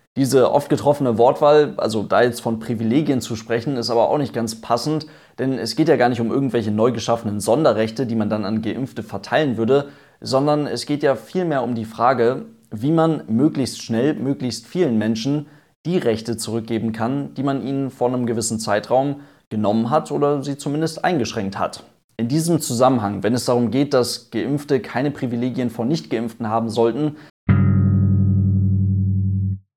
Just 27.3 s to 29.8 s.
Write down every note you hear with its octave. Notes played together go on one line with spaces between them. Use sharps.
G2 C#3 F#3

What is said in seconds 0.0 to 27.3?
Diese oft getroffene Wortwahl, also da jetzt von Privilegien zu sprechen, ist aber auch nicht ganz passend, denn es geht ja gar nicht um irgendwelche neu geschaffenen Sonderrechte, die man dann an Geimpfte verteilen würde, sondern es geht ja vielmehr um die Frage, wie man möglichst schnell, möglichst vielen Menschen die Rechte zurückgeben kann, die man ihnen vor einem gewissen Zeitraum genommen hat oder sie zumindest eingeschränkt hat. In diesem Zusammenhang, wenn es darum geht, dass Geimpfte keine Privilegien von Nichtgeimpften haben sollten,